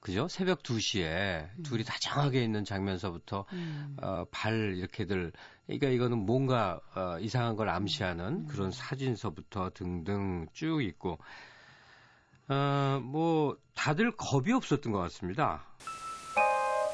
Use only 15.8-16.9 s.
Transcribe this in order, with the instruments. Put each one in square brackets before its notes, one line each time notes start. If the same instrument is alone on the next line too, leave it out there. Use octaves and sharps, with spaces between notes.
[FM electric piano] E6
[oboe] C5 [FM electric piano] D5 D#5 [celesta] G#5 D#7